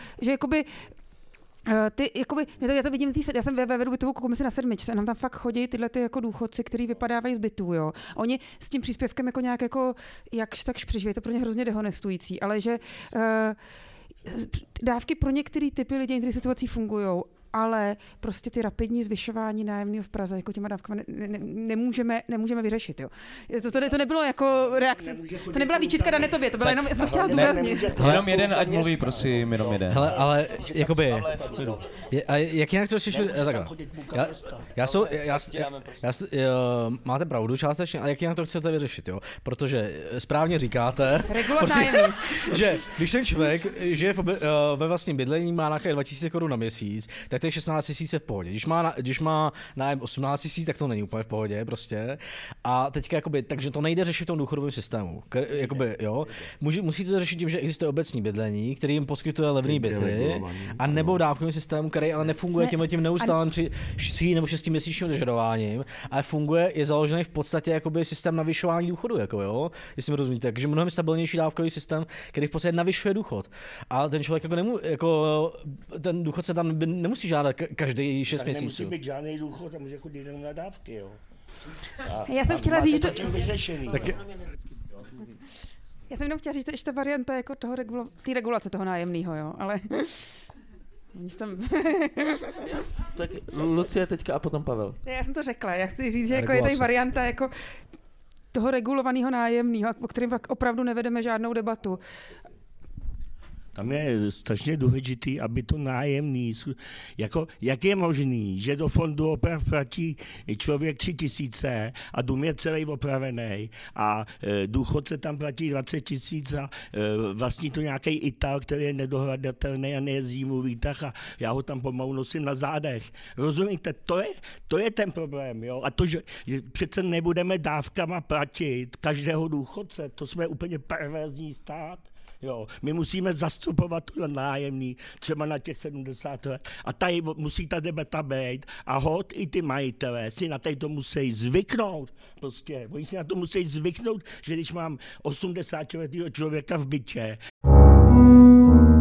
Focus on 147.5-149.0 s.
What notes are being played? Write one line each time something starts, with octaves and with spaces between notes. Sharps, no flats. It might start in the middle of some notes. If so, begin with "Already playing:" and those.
C#2 G2
B3
D#2